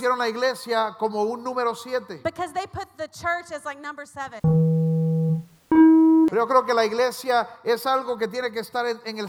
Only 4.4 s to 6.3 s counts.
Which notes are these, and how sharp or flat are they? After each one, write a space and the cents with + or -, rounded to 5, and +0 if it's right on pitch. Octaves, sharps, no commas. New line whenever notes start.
E3 -35
E4 -45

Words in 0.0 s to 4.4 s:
pusieron la iglesia como un número siete. Because they put the church as like number seven.